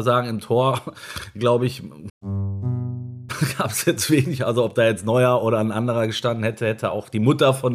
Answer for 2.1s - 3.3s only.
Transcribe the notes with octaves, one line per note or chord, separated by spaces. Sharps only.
G2
B2